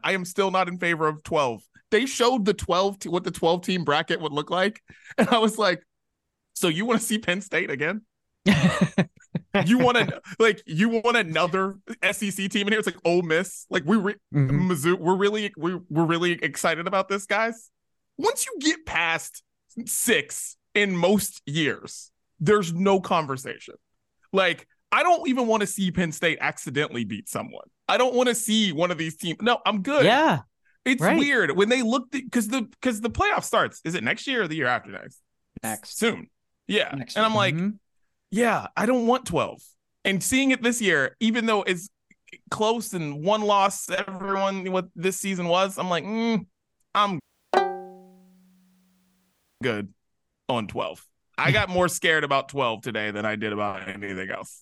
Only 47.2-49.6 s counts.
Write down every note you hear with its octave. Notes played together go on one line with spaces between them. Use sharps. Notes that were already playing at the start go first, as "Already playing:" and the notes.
F#3 G4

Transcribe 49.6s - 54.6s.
good on 12. I got more scared about 12 today than I did about anything else.